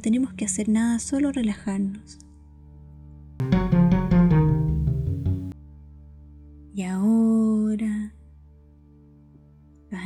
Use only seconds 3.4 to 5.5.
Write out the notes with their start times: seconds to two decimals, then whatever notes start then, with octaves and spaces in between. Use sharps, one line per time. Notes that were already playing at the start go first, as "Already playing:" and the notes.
Already playing: C3
3.52 F#1 F#3
3.72 C#3 F3
3.91 F#1 F#3
4.11 F#1 F3
4.29 C#2 D#3
4.49 C3
4.68 C#2
4.87 C3
5.06 F#2
5.26 F#2